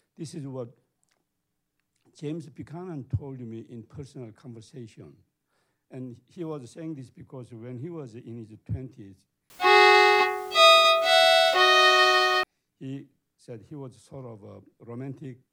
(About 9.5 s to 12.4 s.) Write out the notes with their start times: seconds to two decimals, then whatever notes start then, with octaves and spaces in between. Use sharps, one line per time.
9.61 F#4 G#4
10.53 E5 D#6
11.04 E5 F#5
11.56 F#4 D#5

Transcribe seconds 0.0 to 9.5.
This is what James Buchanan told me in personal conversation. And he was saying this because when he was in his 20s,